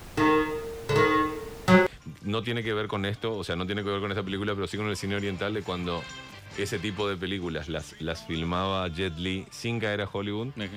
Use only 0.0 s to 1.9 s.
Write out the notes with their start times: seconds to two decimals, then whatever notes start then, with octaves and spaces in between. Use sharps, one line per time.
0.17 D#3
0.89 D3
0.96 D#3
1.68 F#3